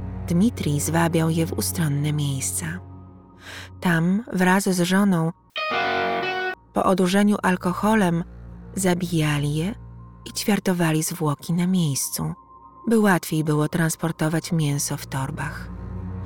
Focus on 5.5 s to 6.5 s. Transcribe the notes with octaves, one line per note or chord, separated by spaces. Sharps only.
D#5
A#3 F#4
F#4